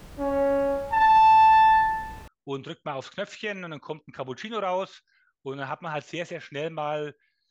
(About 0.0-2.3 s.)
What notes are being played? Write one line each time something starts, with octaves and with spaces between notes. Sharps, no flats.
C#4
A5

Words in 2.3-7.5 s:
und drückt mal aufs Knöpfchen und dann kommt ein Cappuccino raus und dann hat man halt sehr, sehr schnell mal